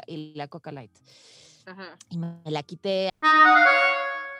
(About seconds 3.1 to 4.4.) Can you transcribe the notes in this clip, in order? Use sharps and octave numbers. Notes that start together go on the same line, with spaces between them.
D#4
D#4
F#5
F5
C#5